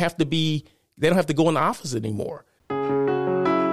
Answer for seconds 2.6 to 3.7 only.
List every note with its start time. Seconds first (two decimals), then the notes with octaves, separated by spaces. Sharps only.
2.70 C#3 G#4
2.89 C#3
3.07 C#3 F#4
3.27 F#3
3.45 C#3 E4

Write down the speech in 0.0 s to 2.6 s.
have to be, they don't have to go in the office anymore.